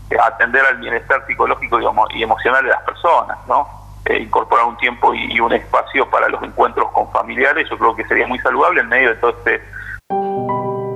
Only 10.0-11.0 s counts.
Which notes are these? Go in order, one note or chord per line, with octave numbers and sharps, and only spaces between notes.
G3 G5
B2
B5
G3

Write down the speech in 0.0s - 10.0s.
atender al bienestar psicológico y emocional de las personas, ¿no? Eh, incorporar un tiempo y, un espacio para los encuentros con familiares, yo creo que sería muy saludable en medio de todo este